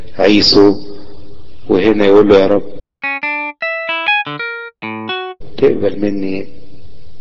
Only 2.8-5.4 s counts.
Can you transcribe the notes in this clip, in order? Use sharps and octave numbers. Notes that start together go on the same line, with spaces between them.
C#4
D4
E5
E4
G#5
D3
A#4
A2
F#4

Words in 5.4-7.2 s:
تقبل مني